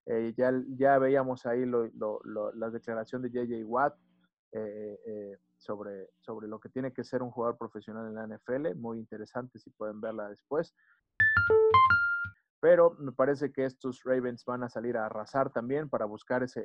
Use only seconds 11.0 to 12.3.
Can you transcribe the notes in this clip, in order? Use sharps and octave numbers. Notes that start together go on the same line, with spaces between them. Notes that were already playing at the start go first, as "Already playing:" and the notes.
A6
F6
A4
C6
F6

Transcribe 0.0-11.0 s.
ya, ya veíamos ahí lo, la declaración de JJ Watt sobre, sobre lo que tiene que ser un jugador profesional en la NFL, muy interesante si pueden verla después